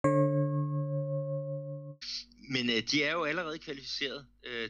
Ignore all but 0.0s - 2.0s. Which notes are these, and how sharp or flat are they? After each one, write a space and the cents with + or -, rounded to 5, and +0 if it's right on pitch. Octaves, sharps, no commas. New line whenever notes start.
D3 -5 C#5 -35